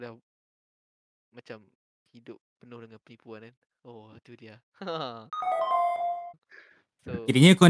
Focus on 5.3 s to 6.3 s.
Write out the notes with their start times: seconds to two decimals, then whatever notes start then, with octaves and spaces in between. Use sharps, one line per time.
5.33 D#6
5.42 F#5
5.52 E5
5.61 C6
5.71 F5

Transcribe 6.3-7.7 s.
so, Kiranya kau